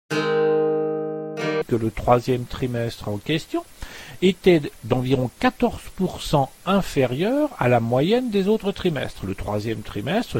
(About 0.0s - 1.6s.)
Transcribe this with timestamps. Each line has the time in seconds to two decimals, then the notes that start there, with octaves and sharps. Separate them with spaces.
0.11 D#3 G#3 C4
1.37 D#3 G3 A#3